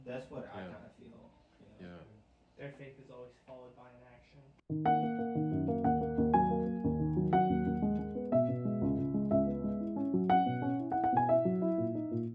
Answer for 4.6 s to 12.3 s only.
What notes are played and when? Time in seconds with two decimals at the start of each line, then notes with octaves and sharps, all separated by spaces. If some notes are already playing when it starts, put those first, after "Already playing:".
4.70 D#3
4.86 A#3 F#5
5.03 A#3
5.19 A#3
5.35 D#3
5.51 F#2
5.68 A#3
5.84 D#2 F#5
6.01 A#3
6.18 D#2
6.34 F#3 G#5
6.51 A#3
6.67 A#3
6.84 D#2
6.99 D#3
7.17 F#3
7.33 F#3 F#5
7.50 D#2
7.66 D#2
7.82 G#3
7.99 G#3
8.15 B3
8.32 B2 E5
8.49 B2
8.65 G#3
8.81 C#2
8.98 C#2
9.14 G#3
9.31 C#2 E5
9.47 B3
9.64 G#3
9.80 E4
9.96 C#4
10.14 F#3
10.30 C#4 F#5
10.46 B2
10.62 C#4
10.79 E4
10.92 F#5
10.95 E4
11.04 F#5
11.12 B2 G#5
11.29 E4 E5
11.45 F#3
11.62 E4
11.78 A#2
11.95 D#4
12.11 A#2